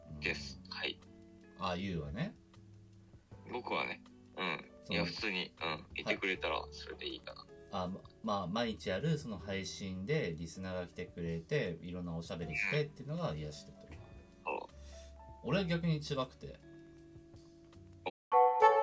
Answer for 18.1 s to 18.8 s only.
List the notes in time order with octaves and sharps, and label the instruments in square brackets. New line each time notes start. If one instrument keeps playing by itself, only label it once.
[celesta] B4 F#5 A5 C#6
[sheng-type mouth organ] A4 [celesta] C#5 G#5 C#6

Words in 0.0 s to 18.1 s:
です。はい。ああいうはね僕はね、うん。いや、普通に、うん。いてくれたら、それでいいかな。あままあ毎日あるその配信でリスナーが来てくれていろんなおしゃべりしてっていうのが癒しってことそ俺は逆に違くて、う。